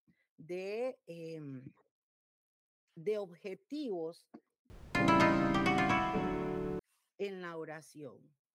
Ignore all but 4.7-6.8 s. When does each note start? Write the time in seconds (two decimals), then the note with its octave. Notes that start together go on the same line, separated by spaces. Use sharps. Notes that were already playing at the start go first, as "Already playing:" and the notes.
4.95 C#3 E3 G3 C4 F4
5.08 E4
5.20 D#4 F4
5.54 G4
5.66 F#4
5.78 F4
5.89 E4 F#4
6.13 D3 F#3 A3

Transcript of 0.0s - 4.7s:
de, em, de objetivos